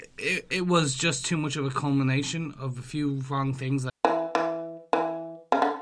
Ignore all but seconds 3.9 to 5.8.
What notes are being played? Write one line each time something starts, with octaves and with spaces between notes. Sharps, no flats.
E3
E3
E3
C#3
D3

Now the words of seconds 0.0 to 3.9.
it, it was just too much of a culmination of a few wrong things that